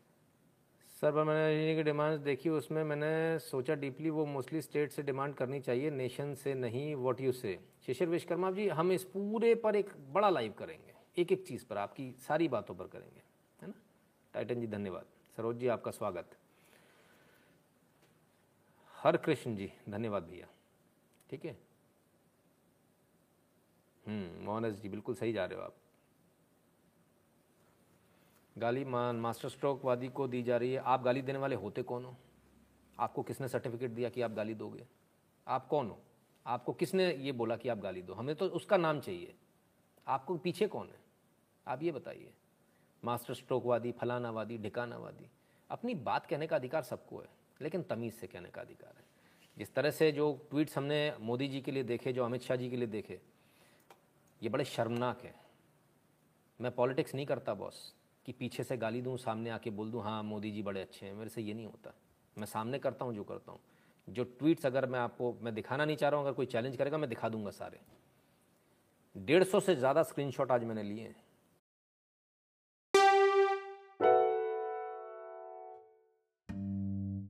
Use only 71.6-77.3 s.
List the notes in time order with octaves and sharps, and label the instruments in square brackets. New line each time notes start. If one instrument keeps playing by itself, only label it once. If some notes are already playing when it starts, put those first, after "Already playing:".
[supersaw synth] G4
[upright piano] F#4 A4 B4 E5 F#5
[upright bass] G2